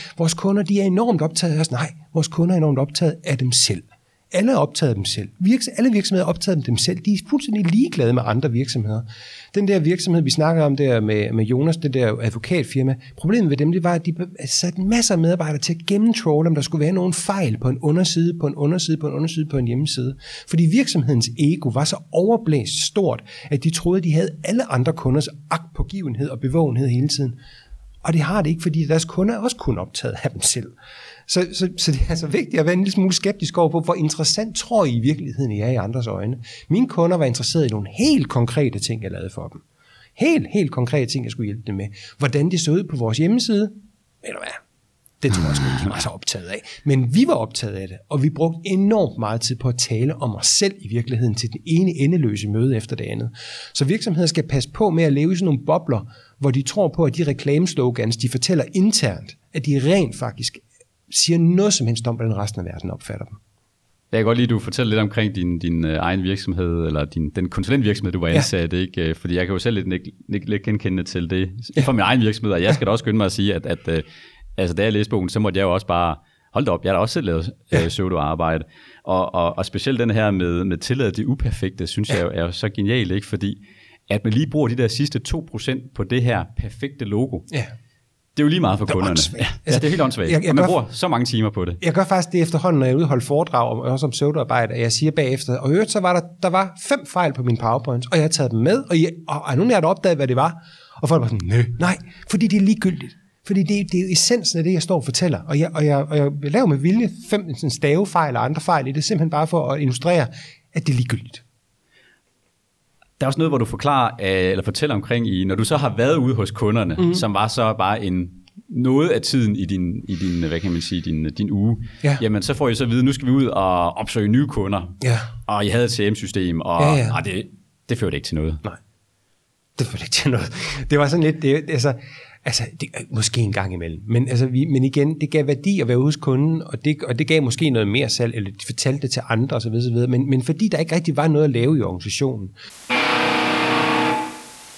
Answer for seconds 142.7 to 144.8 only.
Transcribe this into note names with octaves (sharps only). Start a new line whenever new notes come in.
B2 D#3